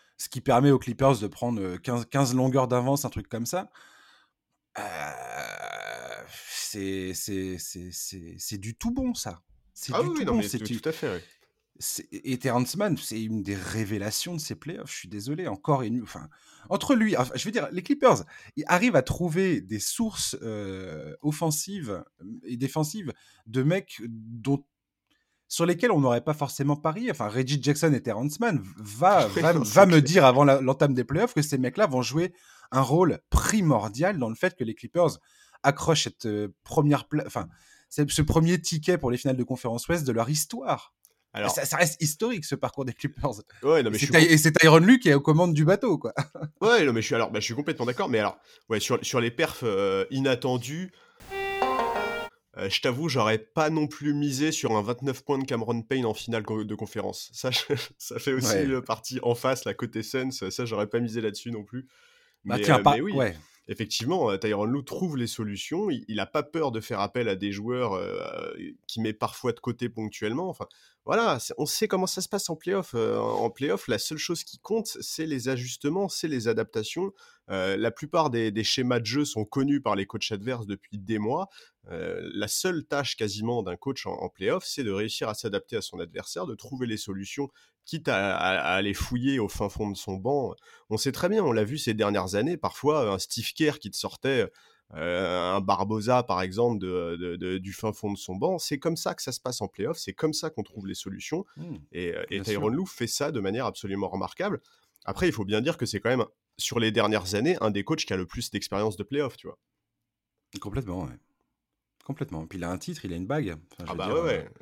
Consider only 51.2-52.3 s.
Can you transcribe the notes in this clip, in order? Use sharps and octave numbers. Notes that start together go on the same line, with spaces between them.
G4
C4
A#3
G#3 A#4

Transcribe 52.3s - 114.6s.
euh, je t'avoue, j'aurais pas non plus misé sur un 29 points de Cameron Payne en finale de conférence. Ça, ça fait aussi partie en face, la côté Suns. Ça, j'aurais pas misé là-dessus non plus. Bah, mais, tiens, euh, pas, oui. Ouais effectivement, euh, Tyron Lue trouve les solutions. Il n'a pas peur de faire appel à des joueurs euh, qui met parfois de côté ponctuellement. Enfin, voilà, on sait comment ça se passe en playoff. Euh, en playoff, la seule chose qui compte, c'est les ajustements, c'est les adaptations. la plupart des, schémas de jeu sont connus par les coachs adverses depuis des mois. la seule tâche quasiment d'un coach en, en playoff, c'est de réussir à s'adapter à son adversaire, de trouver les solutions quitte à, aller fouiller au fin fond de son banc. On sait très bien, on l'a vu ces dernières années, parfois un Steve Kerr qui te sortait euh, un Barbosa, par exemple, de, du fin fond de son banc. C'est comme ça que ça se passe en playoff, c'est comme ça qu'on trouve les solutions. Mmh, et, euh, et Tyron Lue fait ça de manière absolument remarquable. Après, il faut bien dire que c'est quand même, sur les dernières années, un des coachs qui a le plus d'expérience de playoff, tu vois. Complètement, ouais. Complètement. Puis il a un titre, il a une bague. ah bah ouais, ouais.